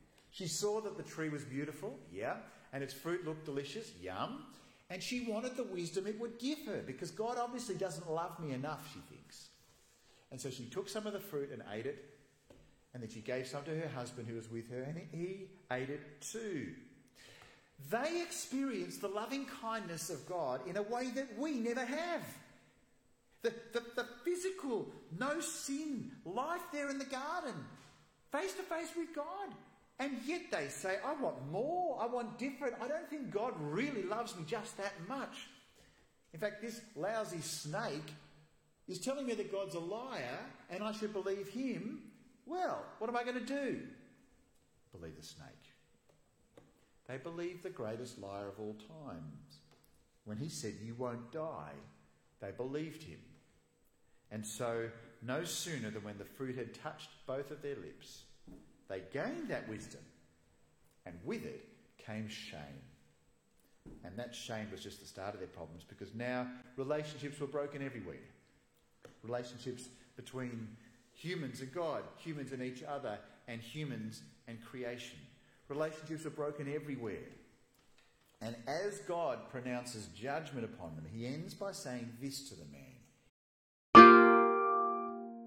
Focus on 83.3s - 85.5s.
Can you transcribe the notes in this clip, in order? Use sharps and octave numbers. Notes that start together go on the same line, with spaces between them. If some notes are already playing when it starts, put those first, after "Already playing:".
A#3 F4 G4 D6